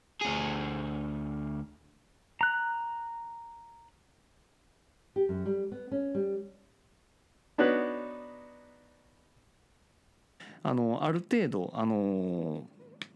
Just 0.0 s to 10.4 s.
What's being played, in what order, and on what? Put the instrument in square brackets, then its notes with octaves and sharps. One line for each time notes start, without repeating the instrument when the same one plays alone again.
[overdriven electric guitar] D2 G#4
[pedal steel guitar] A#5 F#6
[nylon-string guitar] G4
F#2
G3
B3
C#4
G3
[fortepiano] B3 D4 D#4 F#4 B4 C#5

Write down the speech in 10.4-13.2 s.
あのある程度あの